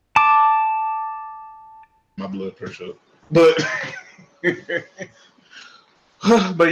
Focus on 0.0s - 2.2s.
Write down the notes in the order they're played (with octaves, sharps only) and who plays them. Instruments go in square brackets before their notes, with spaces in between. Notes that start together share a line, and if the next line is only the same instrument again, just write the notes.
[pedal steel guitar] A5 D6